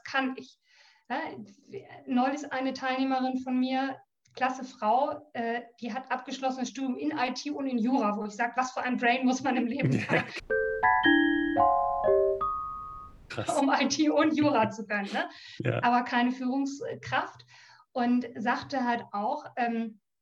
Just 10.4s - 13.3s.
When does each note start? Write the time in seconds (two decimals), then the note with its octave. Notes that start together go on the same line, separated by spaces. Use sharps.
10.50 A4 C5 G6
10.83 F#5 A5 B5 G#6 A6 B6
11.03 D4 E4 G#6 A#6 G7
11.56 C#5 F5 F#5 G#5 C6
12.04 G4 C#5 D#5
12.41 C#6 D#6